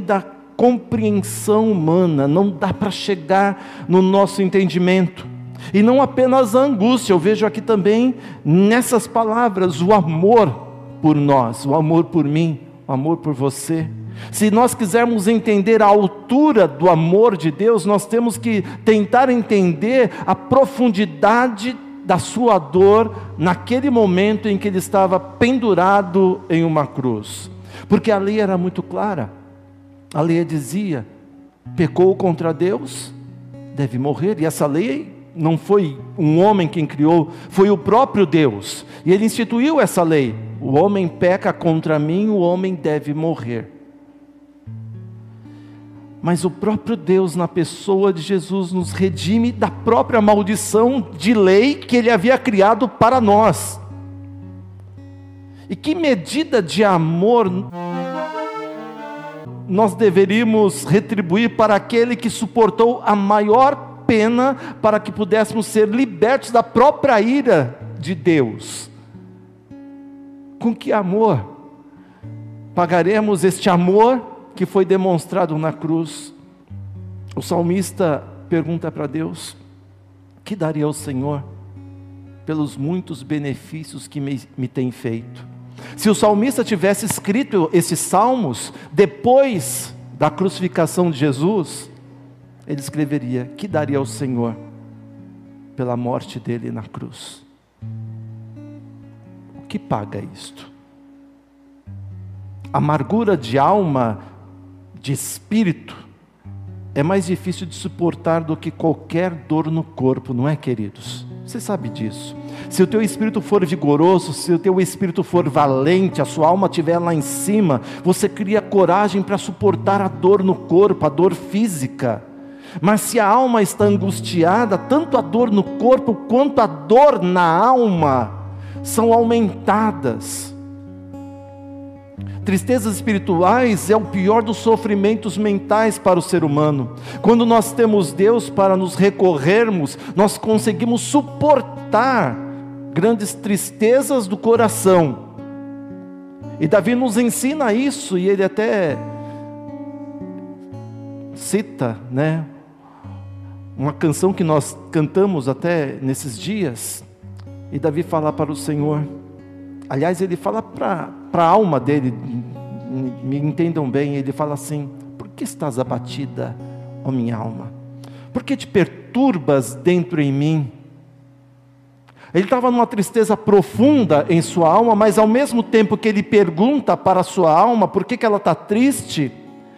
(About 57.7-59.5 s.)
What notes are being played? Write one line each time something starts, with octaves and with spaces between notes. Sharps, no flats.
F3
C4
D#4
A4
D#3
A3
D4
D#3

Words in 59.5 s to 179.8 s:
nós deveríamos retribuir para aquele que suportou a maior pena para que pudéssemos ser libertos da própria ira de Deus? Com que amor pagaremos este amor que foi demonstrado na cruz? O salmista pergunta para Deus: que daria ao Senhor pelos muitos benefícios que me, me tem feito? Se o salmista tivesse escrito esses salmos depois da crucificação de Jesus, ele escreveria: que daria ao Senhor pela morte dele na cruz? O que paga isto? Amargura de alma, de espírito, é mais difícil de suportar do que qualquer dor no corpo, não é, queridos? Você sabe disso. Se o teu espírito for vigoroso, se o teu espírito for valente, a sua alma estiver lá em cima, você cria coragem para suportar a dor no corpo, a dor física. Mas se a alma está angustiada, tanto a dor no corpo quanto a dor na alma são aumentadas. Tristezas espirituais é o pior dos sofrimentos mentais para o ser humano. Quando nós temos Deus para nos recorrermos, nós conseguimos suportar grandes tristezas do coração. E Davi nos ensina isso, e ele até cita, né, uma canção que nós cantamos até nesses dias. E Davi fala para o Senhor, aliás, ele fala para a alma dele, me entendam bem, ele fala assim: Por que estás abatida, ó minha alma? Por que te perturbas dentro em mim? Ele estava numa tristeza profunda em sua alma, mas ao mesmo tempo que ele pergunta para a sua alma por que, que ela está triste,